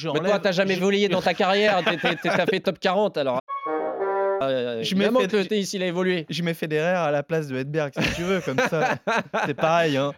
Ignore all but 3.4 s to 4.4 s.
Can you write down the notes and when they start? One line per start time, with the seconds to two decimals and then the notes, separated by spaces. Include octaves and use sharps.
3.49 C#6
3.66 D#3
3.78 C2
4.00 G3